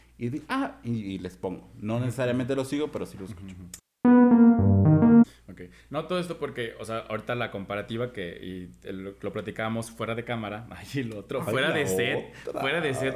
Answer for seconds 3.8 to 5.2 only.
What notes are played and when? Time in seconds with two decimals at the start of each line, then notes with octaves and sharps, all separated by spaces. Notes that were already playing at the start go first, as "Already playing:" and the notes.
4.05 B3
4.31 A#3
4.58 G2
4.85 D#3
5.02 A#3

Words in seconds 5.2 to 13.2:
Ok. No todo esto porque, o sea, ahorita la comparativa que y el- lo, platicábamos fuera de cámara, ay, el otro, Ay, fuera de set, otra. fuera de set.